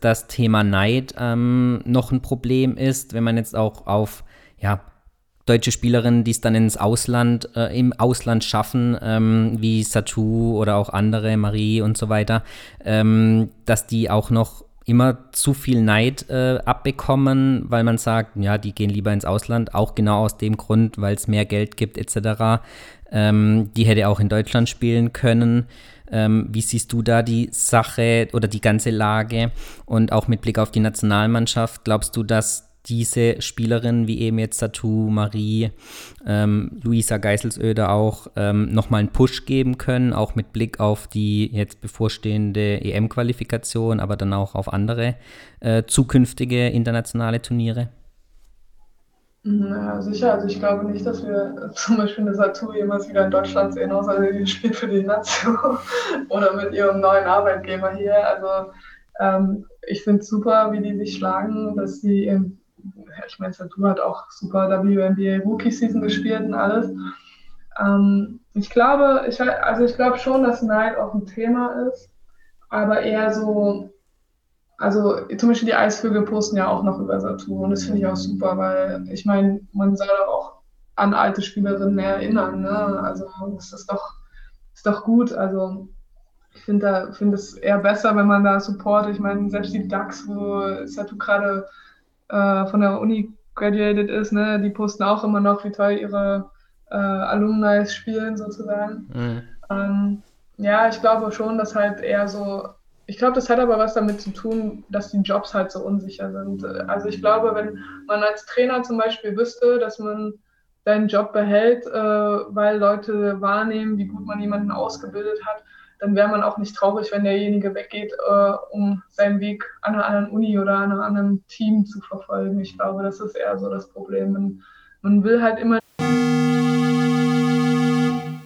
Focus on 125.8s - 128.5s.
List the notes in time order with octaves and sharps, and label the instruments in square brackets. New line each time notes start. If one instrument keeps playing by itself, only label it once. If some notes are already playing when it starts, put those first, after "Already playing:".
[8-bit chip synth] D#3 B3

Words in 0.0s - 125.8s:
das Thema Neid ähm, noch ein Problem ist, wenn man jetzt auch auf ja, deutsche Spielerinnen, die es dann ins Ausland, äh, im Ausland schaffen, ähm, wie Satu oder auch andere, Marie und so weiter, ähm, dass die auch noch immer zu viel Neid äh, abbekommen, weil man sagt, ja, die gehen lieber ins Ausland, auch genau aus dem Grund, weil es mehr Geld gibt etc. Ähm, die hätte auch in Deutschland spielen können. Ähm, wie siehst du da die Sache oder die ganze Lage? Und auch mit Blick auf die Nationalmannschaft, glaubst du, dass diese Spielerinnen wie eben jetzt Satu, Marie, ähm, Luisa Geiselsöder auch ähm, nochmal einen Push geben können, auch mit Blick auf die jetzt bevorstehende EM-Qualifikation, aber dann auch auf andere äh, zukünftige internationale Turniere? Ja, sicher. Also ich glaube nicht, dass wir zum Beispiel eine Satu jemals wieder in Deutschland sehen, außer sie spielt für die Nation oder mit ihrem neuen Arbeitgeber hier. Also ähm, ich finde es super, wie die sich schlagen, dass sie im ich meine, Satu hat auch super WNBA Rookie Season gespielt und alles. Ähm, ich glaube, ich, also ich glaube schon, dass Neid auch ein Thema ist, aber eher so, also zum Beispiel die Eisvögel posten ja auch noch über Satu und das finde ich auch super, weil ich meine, man soll auch an alte Spielerinnen erinnern, ne? Also das ist doch, ist doch gut. Also ich finde find es eher besser, wenn man da supportet. Ich meine, selbst die Ducks, wo Satu gerade äh, von der Uni graduated ist, ne, die posten auch immer noch, wie toll ihre äh, Alumni spielen sozusagen. Mhm. Ähm, ja, ich glaube schon, dass halt eher so, ich glaube, das hat aber was damit zu tun, dass die Jobs halt so unsicher sind. Also ich glaube, wenn man als Trainer zum Beispiel wüsste, dass man seinen Job behält, äh, weil Leute wahrnehmen, wie gut man jemanden ausgebildet hat, dann wäre man auch nicht traurig, wenn derjenige weggeht, äh, um seinen Weg an einer anderen Uni oder an einem anderen Team zu verfolgen. Ich glaube, das ist eher so das Problem. Man, man will halt immer